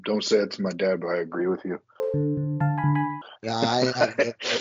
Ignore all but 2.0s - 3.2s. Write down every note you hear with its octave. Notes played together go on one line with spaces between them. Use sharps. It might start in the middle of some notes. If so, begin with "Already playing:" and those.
Already playing: A4 C5
D3
D3
D3 F5 A5
G#5 B5
D3
G#5 B5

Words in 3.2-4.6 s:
Yeah, I, I,